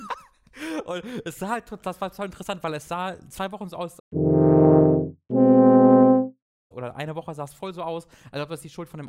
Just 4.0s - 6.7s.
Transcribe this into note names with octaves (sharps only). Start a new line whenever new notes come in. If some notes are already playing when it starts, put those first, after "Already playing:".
F2 C3 D#3
B2 G#3 C4